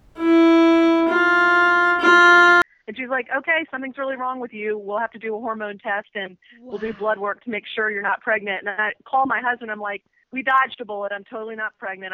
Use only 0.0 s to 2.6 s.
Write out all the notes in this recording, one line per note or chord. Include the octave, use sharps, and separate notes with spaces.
E4
F4
F4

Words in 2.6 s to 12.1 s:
And she's like, "Okay, something's really wrong with you. We'll have to do a hormone test and wow. we'll do blood work to make sure you're not pregnant." And I call my husband. I'm like, "We dodged a bullet. I'm totally not pregnant.